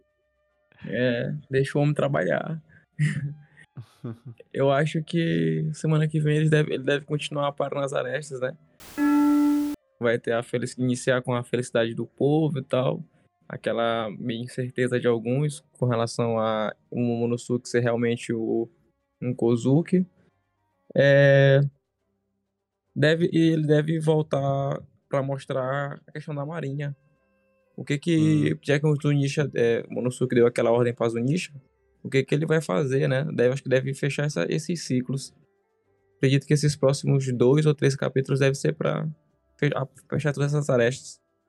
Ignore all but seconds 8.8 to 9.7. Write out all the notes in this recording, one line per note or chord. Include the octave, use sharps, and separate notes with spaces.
D4